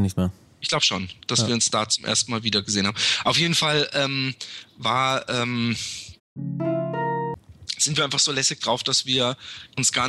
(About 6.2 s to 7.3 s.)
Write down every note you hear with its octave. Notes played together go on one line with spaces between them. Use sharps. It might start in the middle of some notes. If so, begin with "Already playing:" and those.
C#3 F3 A3 C#4
E4 F4
A#4